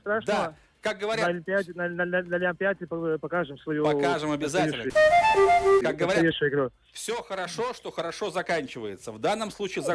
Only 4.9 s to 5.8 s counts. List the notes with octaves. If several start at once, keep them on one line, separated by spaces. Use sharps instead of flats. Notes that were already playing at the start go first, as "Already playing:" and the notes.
D#5
F5
A5
G4
F5
G4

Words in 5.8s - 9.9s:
Как говорят, игру. все хорошо, что хорошо заканчивается. В данном случае Да.